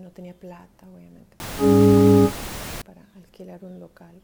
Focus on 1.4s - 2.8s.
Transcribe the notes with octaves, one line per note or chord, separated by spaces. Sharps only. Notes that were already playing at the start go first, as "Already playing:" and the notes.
G#2 G3 C#4 G#4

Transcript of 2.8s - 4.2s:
para alquilar un local.